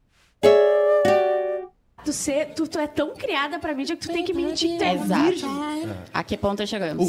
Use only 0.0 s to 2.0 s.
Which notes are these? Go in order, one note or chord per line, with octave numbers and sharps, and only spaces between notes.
G#4 C#5 D5 E5
F#4 G4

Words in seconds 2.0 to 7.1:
Tu, ser, tu, tu é tão criada pra mídia que tu tem que mentir que tu é Exato. virgem. A que ponto O chegamos?